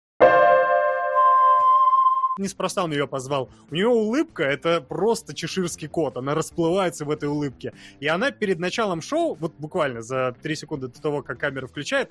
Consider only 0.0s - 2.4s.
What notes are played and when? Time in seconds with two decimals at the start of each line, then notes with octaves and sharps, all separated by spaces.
0.21 C5 D5 F5
1.13 C6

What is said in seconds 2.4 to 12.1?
неспроста он ее позвал. У нее улыбка— это просто чеширский кот. Она расплывается в этой улыбке. И она перед началом шоу, вот буквально за три секунды до того, как камера включает,